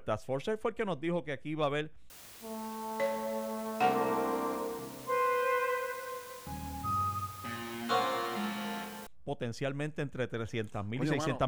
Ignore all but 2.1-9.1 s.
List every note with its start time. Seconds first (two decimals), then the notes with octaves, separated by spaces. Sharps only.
2.43 A3
3.00 C#5
3.81 C2 A#3 C4 D4 A#4 F#5 A#5
5.07 B4 C5 C6
6.47 D#1 G#5
6.83 G2 A#2 D#6
7.45 A#2
7.89 A#3 C4 C#4 F4 A#4 F#5 C#6 F#6
8.35 G#3 A4 F5